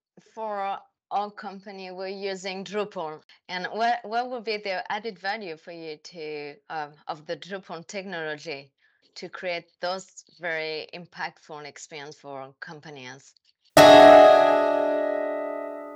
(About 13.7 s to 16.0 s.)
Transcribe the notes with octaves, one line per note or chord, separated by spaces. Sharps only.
D4 F#4 G#4 D#5 E5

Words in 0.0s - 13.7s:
for our company we're using drupal. And what what would be the added value for you to um, of the drupal technology to create those very impactful experience for companies